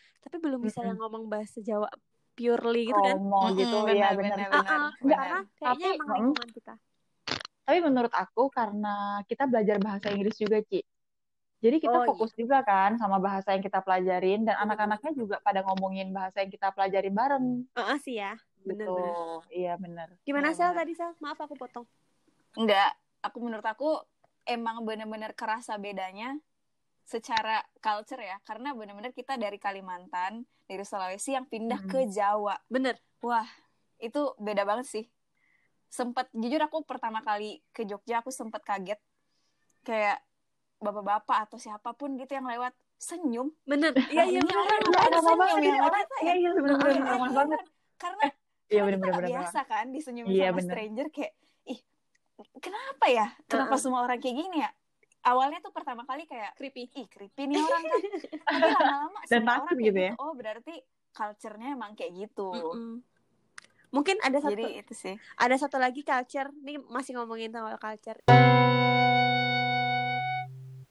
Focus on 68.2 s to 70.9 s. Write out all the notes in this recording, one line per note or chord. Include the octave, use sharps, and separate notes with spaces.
C3 B3 C4 F#5